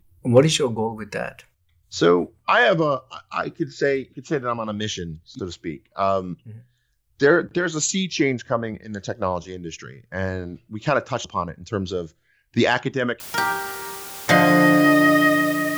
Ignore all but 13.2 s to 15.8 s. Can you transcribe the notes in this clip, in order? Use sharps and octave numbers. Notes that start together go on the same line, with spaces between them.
G4 A#4
D3 F3 D#5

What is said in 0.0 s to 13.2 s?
What is your goal with that? So I have a, I could say, could say that I'm on a mission, so to speak. Um, mm-hmm there there's a sea change coming in the technology industry, and we kind of touched upon it in terms of the academic